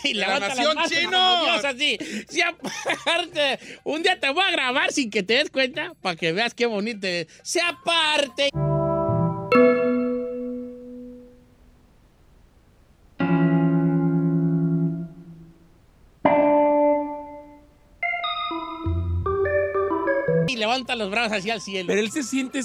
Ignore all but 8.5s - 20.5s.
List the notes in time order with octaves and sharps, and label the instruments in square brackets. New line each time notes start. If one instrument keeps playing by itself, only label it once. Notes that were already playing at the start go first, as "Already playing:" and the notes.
[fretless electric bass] D2 D3 [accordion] G3 E4
[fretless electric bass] A#2 E3
[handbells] B3 B4
[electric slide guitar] E3 F3 C#4
[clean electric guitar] D4
[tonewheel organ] F5
D#6
E4
F2
G4
D5
G4
E4
C#5
E3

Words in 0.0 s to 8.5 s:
y la levanta nación las chino! Dios, así, ¡se aparte! Un día te voy a grabar sin que te des cuenta, para que veas qué bonito es. ¡Se aparte!